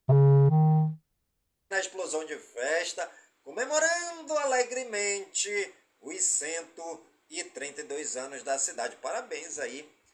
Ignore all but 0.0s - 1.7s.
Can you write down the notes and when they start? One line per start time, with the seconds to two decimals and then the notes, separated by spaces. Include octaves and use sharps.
0.09 C3
0.12 C#3
0.50 D#3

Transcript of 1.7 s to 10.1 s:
na explosão de festa, comemorando alegremente os 132 anos da cidade. Parabéns aí